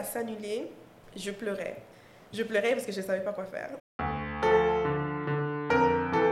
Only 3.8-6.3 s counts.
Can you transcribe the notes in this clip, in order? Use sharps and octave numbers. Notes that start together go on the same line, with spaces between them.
D2
F3 A4
D3
D3
F2 A#4
E3 A4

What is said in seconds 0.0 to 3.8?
s'annuler, je pleurais je pleurais parce que je ne savais pas quoi faire.